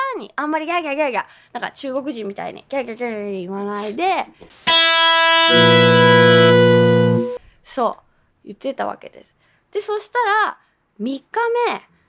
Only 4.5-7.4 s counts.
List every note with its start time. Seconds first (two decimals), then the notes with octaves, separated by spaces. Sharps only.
4.68 E4 B5
5.51 A#2 F3 B4